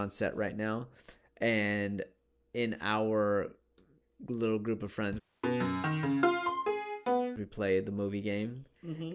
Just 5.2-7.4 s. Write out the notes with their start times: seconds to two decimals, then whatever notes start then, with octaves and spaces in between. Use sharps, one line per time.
5.43 B2
5.60 F#2
5.84 D#3
6.03 C#3
6.23 F4
6.46 C6
6.66 G#4
7.06 B3